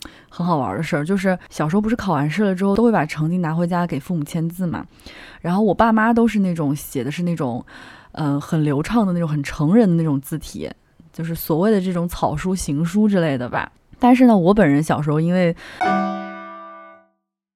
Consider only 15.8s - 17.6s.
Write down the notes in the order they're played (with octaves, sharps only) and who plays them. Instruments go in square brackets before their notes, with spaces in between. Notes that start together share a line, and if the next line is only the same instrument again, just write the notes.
[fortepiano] G3 E4 F#5